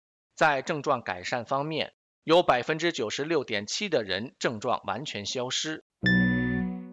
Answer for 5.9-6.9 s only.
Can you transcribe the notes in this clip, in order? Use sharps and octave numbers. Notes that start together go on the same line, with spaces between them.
B1 F#3 B3 A6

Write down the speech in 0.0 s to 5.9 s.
在症状改善方面，有百分之九十六点七的人症状完全消失，